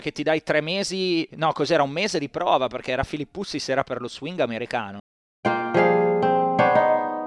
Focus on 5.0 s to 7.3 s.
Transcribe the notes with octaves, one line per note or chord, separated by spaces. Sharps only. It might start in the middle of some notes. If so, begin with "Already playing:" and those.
A#3 F4 G5
F3 G3 G#4 F5
C4
B3 D4 C5 C#5
D#4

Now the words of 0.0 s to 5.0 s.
che ti dai tre mesi, no, cos'era un mese di prova perché era Filippussis, era per lo swing americano,